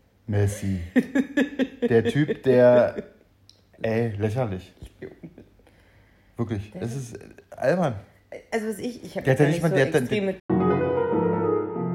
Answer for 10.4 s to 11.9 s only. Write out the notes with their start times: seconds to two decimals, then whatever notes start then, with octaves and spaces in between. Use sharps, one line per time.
10.49 F#2 C#3 F3 F#4
10.60 G#4
10.70 B4
10.81 B4
10.97 A#4
11.12 G#2 F3 A4
11.23 A#4
11.33 A4
11.43 G#4
11.75 C3 F3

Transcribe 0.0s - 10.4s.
Messi. Der Typ, der... Ey, lächerlich. Wirklich, es ist albern. Also was ich, ich habe Der mich nicht mal- so der hat dann- extrem mit